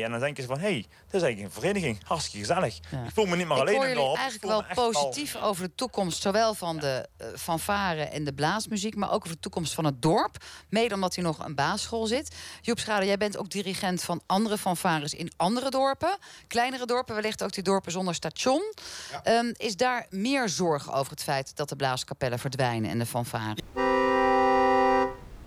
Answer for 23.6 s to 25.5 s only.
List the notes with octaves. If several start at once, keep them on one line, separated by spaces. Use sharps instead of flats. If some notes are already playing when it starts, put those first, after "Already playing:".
C4 G4 B4 A#5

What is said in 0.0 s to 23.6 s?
En dan denk je van, hé, hey, dit is eigenlijk een vereniging. Hartstikke gezellig. Ja. Ik voel me niet meer Ik alleen in dorp. Ik eigenlijk voel wel me echt al- positief over de toekomst, zowel van de fanfare en de blaasmuziek, maar ook over de toekomst van het dorp. Mede omdat hier nog een basisschool zit. Joep Schade, jij bent ook dirigent van andere fanfares in andere dorpen. Kleinere dorpen, wellicht ook die dorpen zonder station. Ehm, is daar meer zorg over het feit dat de blaaskapellen verdwijnen en de fanfares?